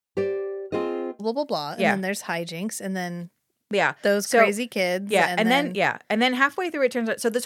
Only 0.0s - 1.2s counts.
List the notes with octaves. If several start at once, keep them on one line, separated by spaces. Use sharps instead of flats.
G4 C5 D5
C4 F4 G#4 C5 D#5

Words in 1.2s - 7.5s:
blah blah blah, and Yeah. then there's hijinks, and then Yeah, those So- crazy kids. Yeah, and, then, yeah, and then halfway through it turns out. So this